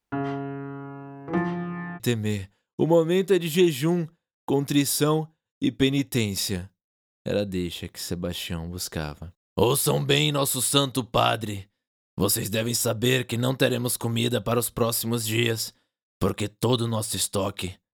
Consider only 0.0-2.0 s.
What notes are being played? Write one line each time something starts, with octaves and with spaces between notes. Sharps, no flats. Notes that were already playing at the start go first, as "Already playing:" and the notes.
C#3
E3
F3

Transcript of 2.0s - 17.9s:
temer. O momento é de jejum, contrição e penitência. Era a deixa que Sebastião buscava. Ouçam bem, nosso santo padre. Vocês devem saber que não teremos comida para os próximos dias, porque todo o nosso estoque